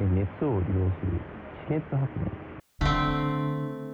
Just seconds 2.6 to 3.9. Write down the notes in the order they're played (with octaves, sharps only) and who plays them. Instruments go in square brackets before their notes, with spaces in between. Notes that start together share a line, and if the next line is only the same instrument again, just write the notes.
[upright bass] D3 [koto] A3 C4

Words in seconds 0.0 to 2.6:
熱を利用する地熱発電。